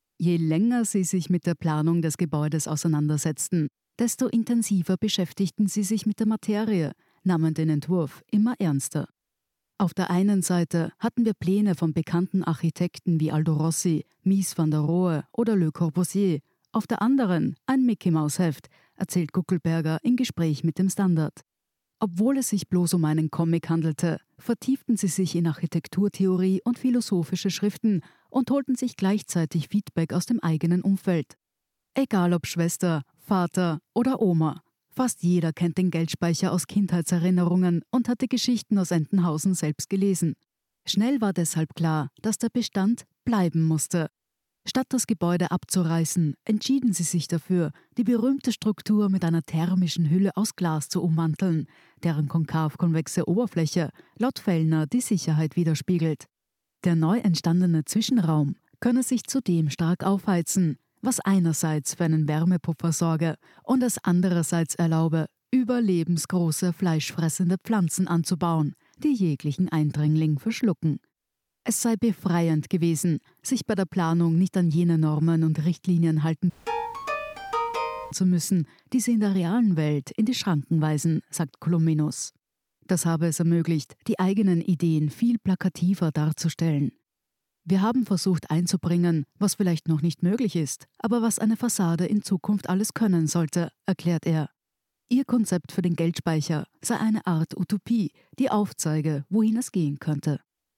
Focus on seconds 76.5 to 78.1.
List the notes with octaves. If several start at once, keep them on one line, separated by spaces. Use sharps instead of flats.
A#4 G#5 A5
C#6
D5 D#5 D6
G5
A#4 B5 D#6
A#4 C5 D#5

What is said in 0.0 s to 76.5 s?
Je länger sie sich mit der Planung des Gebäudes auseinandersetzten, desto intensiver beschäftigten sie sich mit der Materie, nahmen den Entwurf immer ernster. Auf der einen Seite hatten wir Pläne von bekannten Architekten wie Aldo Rossi, Mies van der Rohe oder Le Corbusier, auf der anderen ein Mickey-Maus-Heft, erzählt Guckelberger im Gespräch mit dem Standard. Obwohl es sich bloß um einen Comic handelte, vertieften sie sich in Architekturtheorie und philosophische Schriften und holten sich gleichzeitig Feedback aus dem eigenen Umfeld. Egal ob Schwester, Vater oder Oma, Fast jeder kennt den Geldspeicher aus Kindheitserinnerungen und hat die Geschichten aus Entenhausen selbst gelesen. Schnell war deshalb klar, dass der Bestand bleiben musste. Statt das Gebäude abzureißen, entschieden sie sich dafür, die berühmte Struktur mit einer thermischen Hülle aus Glas zu ummanteln, deren konkav-konvexe Oberfläche laut Fellner die Sicherheit widerspiegelt. Der neu entstandene Zwischenraum könne sich zudem stark aufheizen, was einerseits für einen Wärmepuffer sorge und es andererseits erlaube, überlebensgroße fleischfressende Pflanzen anzubauen, die jeglichen Eindringling verschlucken. Es sei befreiend gewesen, sich bei der Planung nicht an jene Normen und Richtlinien halten